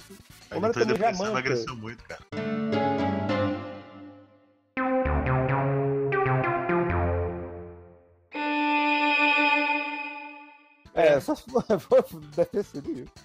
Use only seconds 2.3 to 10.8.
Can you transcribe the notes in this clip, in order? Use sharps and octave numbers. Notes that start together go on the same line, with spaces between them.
D3 A3
D3 C#4 G#4
G2 C#4 E4
C4 D4 F4
C4
D2
C3
C#3
G4
C3
F4
F3
F2
D4 D#7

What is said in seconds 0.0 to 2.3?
Aí a depressão Jamanta. emagreceu muito, cara.